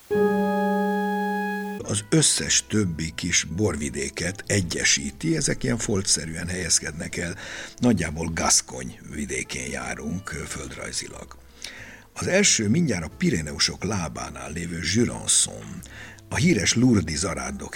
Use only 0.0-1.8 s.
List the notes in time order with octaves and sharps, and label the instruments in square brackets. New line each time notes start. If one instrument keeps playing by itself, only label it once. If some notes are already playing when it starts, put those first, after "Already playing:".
[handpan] G3 G#4 [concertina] G#5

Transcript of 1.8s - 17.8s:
az összes többi kis borvidéket egyesíti, ezek ilyen foltszerűen helyezkednek el, nagyjából Gascony vidékén járunk földrajzilag. Az első mindjárt a Pireneusok lábánál lévő Jurançon, a híres Lourdes zarándok